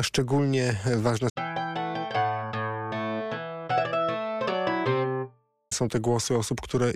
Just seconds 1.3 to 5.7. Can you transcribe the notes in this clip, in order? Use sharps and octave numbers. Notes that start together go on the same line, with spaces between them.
E3 G5
G5
A3 F#5
G5
G5
A2 F#5
A2
A3
E3
E3 F#5
E5
D5
E5
A3
C5
F#3 D5
E4
C3 C4